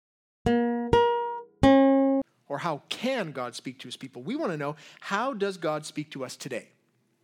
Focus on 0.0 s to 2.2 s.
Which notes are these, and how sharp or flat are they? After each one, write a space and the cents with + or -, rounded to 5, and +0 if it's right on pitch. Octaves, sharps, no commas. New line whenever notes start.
A#3 +35
A#4 +30
C#4 -40